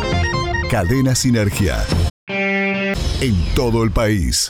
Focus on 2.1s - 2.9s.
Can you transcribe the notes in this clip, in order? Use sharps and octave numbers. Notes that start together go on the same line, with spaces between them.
G3
G3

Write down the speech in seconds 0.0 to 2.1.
Cadena Sinergia.